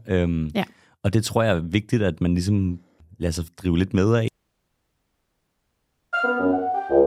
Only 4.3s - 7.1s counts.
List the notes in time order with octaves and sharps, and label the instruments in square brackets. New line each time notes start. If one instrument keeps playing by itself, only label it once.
[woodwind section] F6
B3
F#2
F#5
G5
C#2